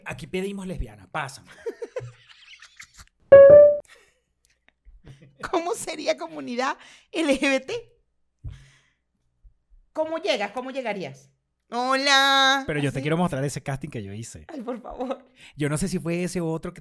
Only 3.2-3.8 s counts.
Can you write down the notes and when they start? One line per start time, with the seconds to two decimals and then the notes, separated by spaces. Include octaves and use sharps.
3.32 C#5
3.50 D5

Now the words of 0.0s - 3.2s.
Aquí pedimos lesbiana, pásame.